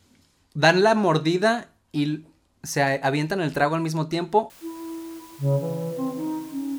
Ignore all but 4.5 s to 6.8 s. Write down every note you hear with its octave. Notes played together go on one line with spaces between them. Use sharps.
E4
C#3
E3
C4
D#4
C#4